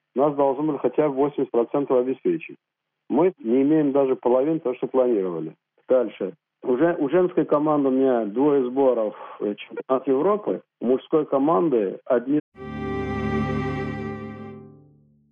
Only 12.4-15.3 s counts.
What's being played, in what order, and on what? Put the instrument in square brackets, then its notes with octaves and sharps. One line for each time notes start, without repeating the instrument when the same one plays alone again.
[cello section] D2 G#2 C4 G4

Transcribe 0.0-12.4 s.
нас должны были хотя бы 80% обеспечить. Мы не имеем даже половины того, что планировали. Дальше. Уже у женской команды у меня двое сборов э, чемпионат Европы, у мужской команды одни